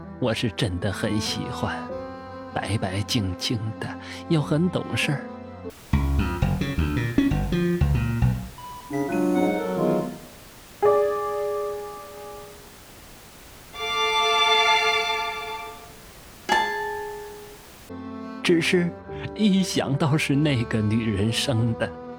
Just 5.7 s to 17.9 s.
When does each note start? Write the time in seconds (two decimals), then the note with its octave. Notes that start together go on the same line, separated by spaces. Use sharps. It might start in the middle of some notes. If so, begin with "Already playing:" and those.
5.93 C#2
6.18 F2
6.42 F#1
6.61 C#3
6.78 D2
6.96 A#2
7.18 C#4
7.31 G1
7.52 F3
7.81 C#2
7.94 A#2
8.22 B1
8.58 B5
8.91 C#3 D4 B6
9.09 F#3 G#3 D4 F4 F#6 D#7
9.34 G#2 C4 C#5 F#5 A#5
9.59 F#3 A4 A#4
9.76 D#3 E3 G#3 B3 F4
10.82 G#4 D5
13.76 A4 F5 A5 D6
16.49 G#4 A5